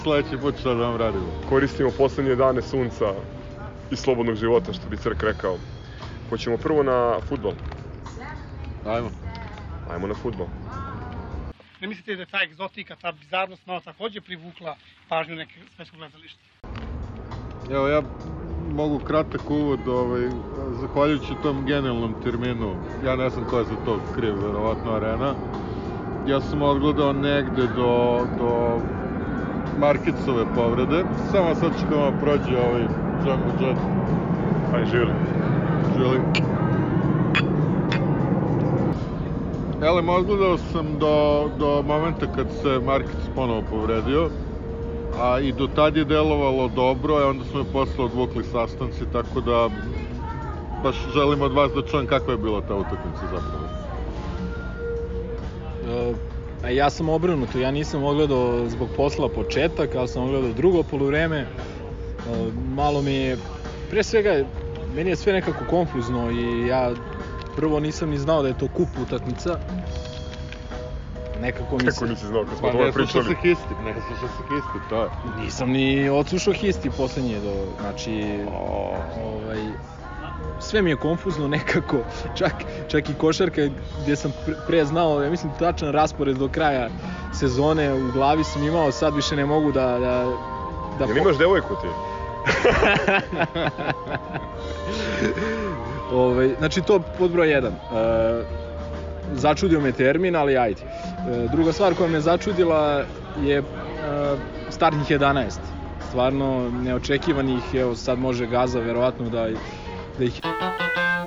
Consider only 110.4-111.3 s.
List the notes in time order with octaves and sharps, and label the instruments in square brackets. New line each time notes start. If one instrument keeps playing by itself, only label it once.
[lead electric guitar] E3 [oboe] A4
[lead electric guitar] F#3
[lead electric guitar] F3 [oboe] B4
[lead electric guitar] F3 [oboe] C5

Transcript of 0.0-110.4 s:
sledeći put šta da vam radimo. Koristimo poslednje dane sunca i slobodnog života, što bi Crk rekao. Hoćemo prvo na futbol. Ajmo. Ajmo na futbol. Ne mislite da je ta egzotika, ta bizarnost malo takođe privukla pažnju neke svetskog gledališta? Evo ja mogu kratak uvod, ovaj, zahvaljujući tom genijalnom terminu, ja ne znam ko je za to kriv, verovatno arena, ja sam odgledao negde do, do Markicove povrede. Samo sad ću da vam prođe ovaj Django Jet. Aj, živjeli. Živjeli. Elem, odgledao sam do, do momenta kad se Markic ponovo povredio, a i do tad je delovalo dobro, a onda smo je posle odvukli sastanci, tako da baš želim od vas da čujem kakva je bila ta utakmica zapravo. A ja sam obrnuto, ja nisam ogledao zbog posla početak, ali sam ogledao drugo poluvreme. Malo mi je, pre svega, meni je sve nekako konfuzno i ja prvo nisam ni znao da je to kup utakmica. Nekako mi se... Kako nisi znao kad smo pa, pričali? Pa ne slušao se histi, ne slušao se histi, to je. Nisam ni odslušao histi poslednje, do, znači, ovaj, sve mi je konfuzno nekako, čak, čak i košarka gdje sam pre znao, ja mislim tačan raspored do kraja sezone u glavi sam imao, sad više ne mogu da... da, da Jel imaš devojku ti? Ove, ovaj, znači to pod broj 1. E, začudio me termin, ali ajde. E, druga stvar koja me začudila je e, startnih 11. Stvarno neočekivanih, evo sad može Gaza verovatno da da ih